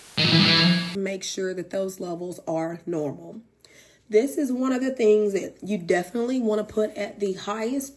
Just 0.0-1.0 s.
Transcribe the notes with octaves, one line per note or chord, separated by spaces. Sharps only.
D#3
A#2
E3
G2
E3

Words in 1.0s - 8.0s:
make sure that those levels are normal. This is one of the things that you definitely want to put at the highest